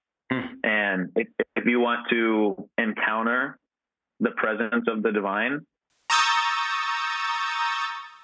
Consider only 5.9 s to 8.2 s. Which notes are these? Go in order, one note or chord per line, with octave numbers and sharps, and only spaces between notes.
A#5 C#6 D#6 E6 G6 A6